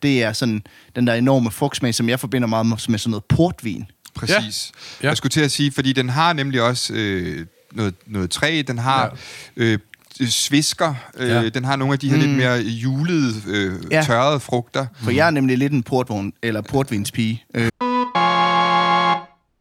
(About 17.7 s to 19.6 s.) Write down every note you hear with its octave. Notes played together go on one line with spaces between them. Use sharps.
B3
F3 C#5 G#5 C6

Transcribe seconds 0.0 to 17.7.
det er sådan den der enorme frugtsmag, som jeg forbinder meget med, med sådan noget portvin. Præcis. Ja. Ja. Jeg skulle til at sige, fordi den har nemlig også øh, noget, noget træ, den har ja. øh, svisker, øh, Ja. den har nogle af de her mm. lidt mere julede, øh, Ja. tørrede frugter. For jeg er nemlig lidt en portvogn, eller portvinspige. Øh,